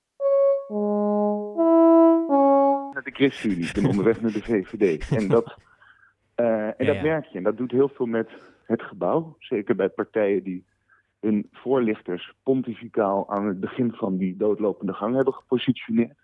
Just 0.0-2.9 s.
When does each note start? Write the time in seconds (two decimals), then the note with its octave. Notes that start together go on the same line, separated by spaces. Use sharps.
0.21 C#5
0.71 G#3
1.57 E4
2.30 C#4